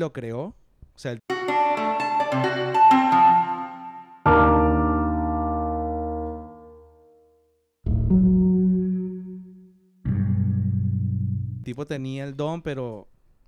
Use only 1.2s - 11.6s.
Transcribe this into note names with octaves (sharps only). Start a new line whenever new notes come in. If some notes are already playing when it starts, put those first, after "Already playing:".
F#4
D4
A3
A5
D5
C3
F#4
A5
C4
F3
D#2 D4 A5 A#5 D6 F6
D1 G#1
F#3
B1 G2